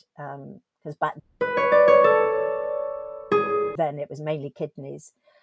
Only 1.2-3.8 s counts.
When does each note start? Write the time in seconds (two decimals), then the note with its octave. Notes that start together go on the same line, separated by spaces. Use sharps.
1.41 B4
1.57 C#5
1.72 D5
1.88 C#5
2.04 A4
3.32 G#4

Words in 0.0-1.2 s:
because um, back